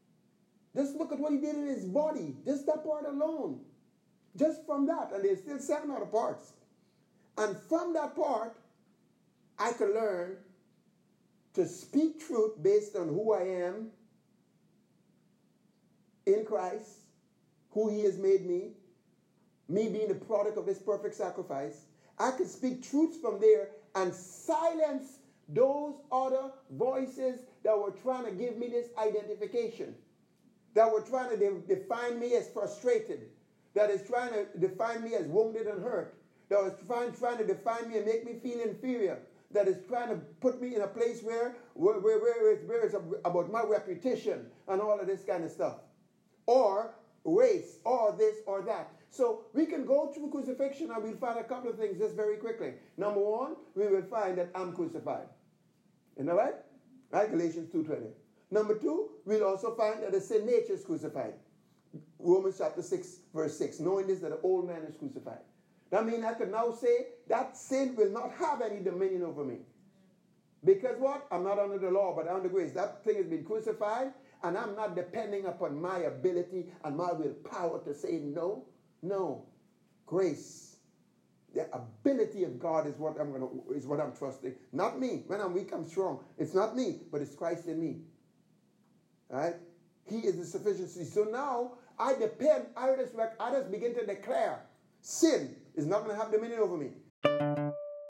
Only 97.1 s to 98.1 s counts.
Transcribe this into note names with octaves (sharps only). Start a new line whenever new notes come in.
D3 D5
D3
D3